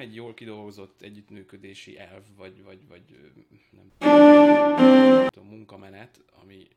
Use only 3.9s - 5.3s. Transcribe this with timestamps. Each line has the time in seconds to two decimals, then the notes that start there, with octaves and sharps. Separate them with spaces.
4.03 D4
4.78 C4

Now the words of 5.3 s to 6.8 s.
tudom, munkamenet, ami